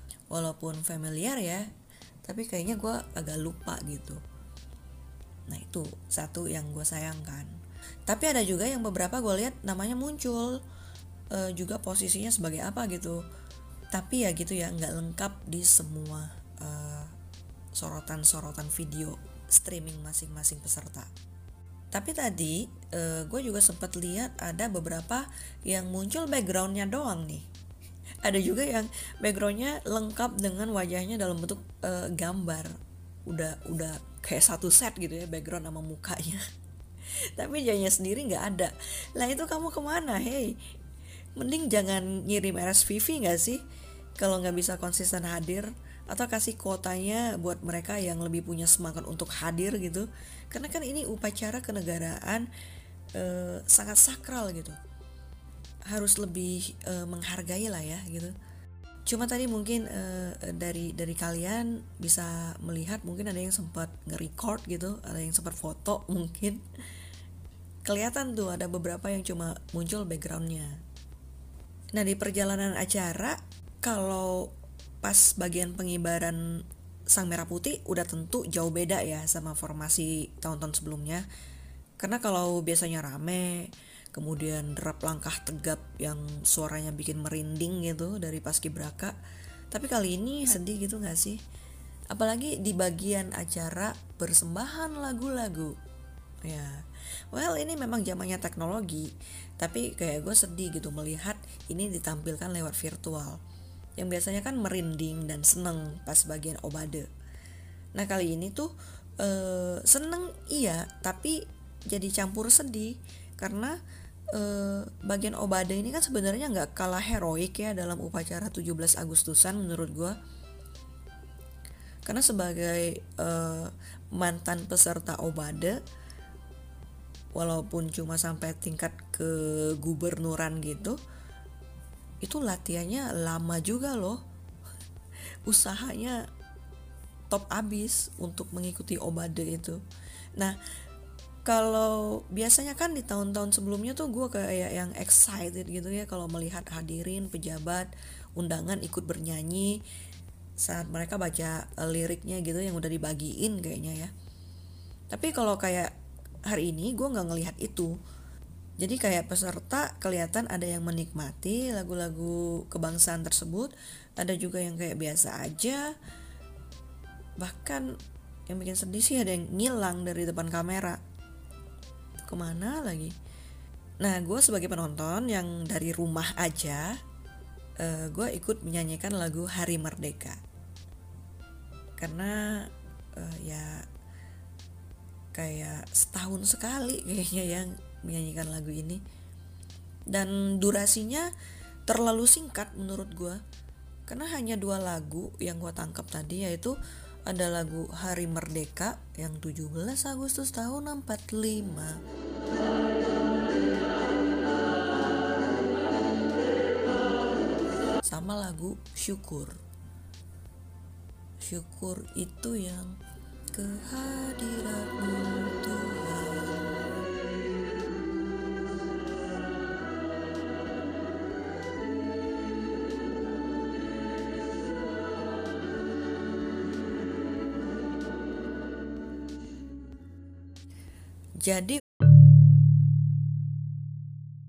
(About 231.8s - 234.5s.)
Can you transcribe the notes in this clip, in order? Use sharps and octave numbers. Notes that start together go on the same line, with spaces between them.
A2 D3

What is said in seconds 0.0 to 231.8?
walaupun familiar ya tapi kayaknya gue agak lupa gitu. Nah itu satu yang gue sayangkan tapi ada juga yang beberapa gue lihat namanya muncul uh, juga posisinya sebagai apa gitu. Tapi ya gitu ya nggak lengkap di semua uh, sorotan-sorotan video streaming masing-masing peserta tapi tadi uh, gue juga sempat lihat ada beberapa yang muncul backgroundnya doang nih. Ada juga yang backgroundnya lengkap dengan wajahnya dalam bentuk uh, gambar. Udah udah kayak satu set gitu ya background sama mukanya. Tapi jadinya sendiri nggak ada. Lah itu kamu ke mana? Hey, mending jangan ngirim RSVP nggak sih? Kalau nggak bisa konsisten hadir atau kasih kuotanya buat mereka yang lebih punya semangat untuk hadir gitu. Karena kan ini upacara kenegaraan uh, sangat sakral gitu. Harus lebih uh, menghargai lah ya gitu. Cuma tadi mungkin uh, dari dari kalian bisa melihat mungkin ada yang sempat nge-record gitu ada yang sempat foto mungkin. Kelihatan tuh ada beberapa yang cuma muncul backgroundnya. Nah di perjalanan acara kalau pas bagian pengibaran sang merah putih udah tentu jauh beda ya sama formasi tahun-tahun sebelumnya. Karena kalau biasanya rame, kemudian derap langkah tegap yang suaranya bikin merinding gitu dari paskibraka. Tapi kali ini sedih gitu gak sih? Apalagi di bagian acara persembahan lagu-lagu. Ya, well ini memang zamannya teknologi, tapi kayak gue sedih gitu melihat ini ditampilkan lewat virtual yang biasanya kan merinding dan seneng pas bagian obade. Nah kali ini tuh uh, seneng iya, tapi jadi campur sedih karena uh, bagian obade ini kan sebenarnya nggak kalah heroik ya dalam upacara 17 Agustusan menurut gue. Karena sebagai uh, mantan peserta obade, walaupun cuma sampai tingkat ke gubernuran gitu, itu latihannya lama juga loh. Usahanya top abis untuk mengikuti obade itu. Nah kalau biasanya kan di tahun-tahun sebelumnya tuh gue kayak yang excited gitu ya kalau melihat hadirin pejabat undangan ikut bernyanyi saat mereka baca liriknya gitu yang udah dibagiin kayaknya ya. Tapi kalau kayak hari ini gue nggak ngelihat itu jadi kayak peserta kelihatan ada yang menikmati lagu-lagu kebangsaan tersebut, ada juga yang kayak biasa aja. Bahkan yang bikin sedih sih ada yang ngilang dari depan kamera. Ke mana lagi? Nah, gue sebagai penonton yang dari rumah aja, uh, eh, gue ikut menyanyikan lagu Hari Merdeka. Karena uh, ya kayak setahun sekali kayaknya yang menyanyikan lagu ini. Dan durasinya terlalu singkat menurut gue karena hanya dua lagu yang gue tangkap tadi yaitu ada lagu Hari Merdeka yang 17 Agustus tahun 45 sama lagu Syukur. Syukur itu yang kehadiranmu Jadi